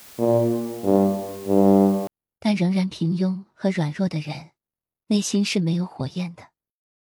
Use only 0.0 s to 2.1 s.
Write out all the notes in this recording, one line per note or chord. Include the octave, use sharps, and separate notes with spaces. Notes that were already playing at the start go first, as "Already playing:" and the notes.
A#2
G2
G2